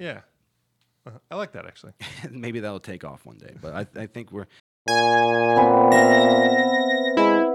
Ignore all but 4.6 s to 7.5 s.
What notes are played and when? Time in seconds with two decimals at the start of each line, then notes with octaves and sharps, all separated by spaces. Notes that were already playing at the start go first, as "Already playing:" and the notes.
4.88 A#2 G#5
5.56 B3 C4 B4
5.92 E5 F5 A#6
7.17 G#3 E4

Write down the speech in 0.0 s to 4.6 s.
yeah, Uh-huh. I like that actually. Maybe that'll take off one day. But I, I think we're.